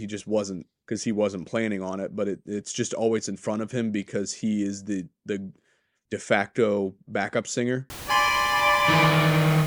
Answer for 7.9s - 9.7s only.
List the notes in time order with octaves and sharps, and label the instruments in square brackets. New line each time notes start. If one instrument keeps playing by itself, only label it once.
[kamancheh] D5 [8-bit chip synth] G#5 B5 C6
[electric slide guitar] D#3 E3 E4